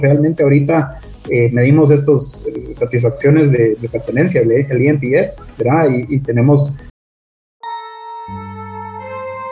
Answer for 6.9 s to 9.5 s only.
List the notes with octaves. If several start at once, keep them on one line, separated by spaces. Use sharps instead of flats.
A4 A#5
G2
C5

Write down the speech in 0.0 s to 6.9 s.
realmente ahorita, eh, medimos estas eh, satisfacciones de, pertenencia, el, el ENPS, ¿verdad? Y, tenemos